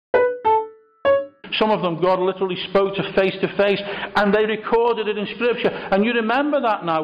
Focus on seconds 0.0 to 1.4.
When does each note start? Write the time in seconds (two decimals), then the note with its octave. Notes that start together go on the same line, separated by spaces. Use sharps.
0.14 B4
0.45 A4
1.05 C#5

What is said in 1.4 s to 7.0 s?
Some of them God literally spoke to face to face. And they recorded it in Scripture. And you remember that now.